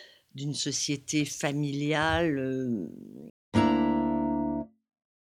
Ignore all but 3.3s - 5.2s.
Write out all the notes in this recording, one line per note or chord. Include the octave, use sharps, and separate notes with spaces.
D2 A#3 D4 E4 A#5